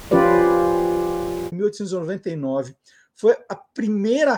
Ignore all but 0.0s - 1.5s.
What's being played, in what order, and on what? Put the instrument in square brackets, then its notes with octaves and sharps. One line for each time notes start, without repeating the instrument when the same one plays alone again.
[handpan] F3 C#4 F4 G4 B4 D5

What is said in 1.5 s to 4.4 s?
1899. Foi a primeira